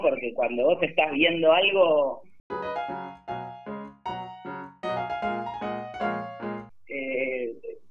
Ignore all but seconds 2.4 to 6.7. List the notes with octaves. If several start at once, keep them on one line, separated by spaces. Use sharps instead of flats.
C#3 F#3 G#4 B4
B4 D#5
F5 G#5
C#3 F#3
B2 F#3 F5 G#5
C#3 G#3
B2 F#3 F#5 A#5
C#3 F#3
F#3 D#5 F#5
B2
F5 G#5
F5 G#5
A#2 G#3 F5 G#5
A#5
G#5
A#2 G#3 D#5 F#5
F#5
A#2 F3 G#3 C#5 F5
A#2 G#3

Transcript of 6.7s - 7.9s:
eh,